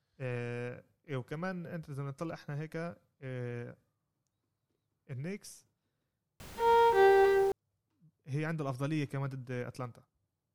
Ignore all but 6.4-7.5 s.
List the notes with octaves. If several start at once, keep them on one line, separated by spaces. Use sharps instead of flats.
A#4
G4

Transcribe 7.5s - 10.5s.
هي عندها الأفضلية كمان ضد أتلانتا.